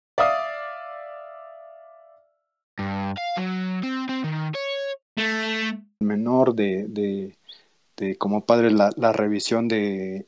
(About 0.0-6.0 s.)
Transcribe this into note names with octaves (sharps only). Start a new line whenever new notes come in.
D5 E5 F5 D#6
G2
F5
F#3
C4
C4
D#3
C#5
A3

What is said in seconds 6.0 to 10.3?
menor, de, de, como padre la, la, revisión de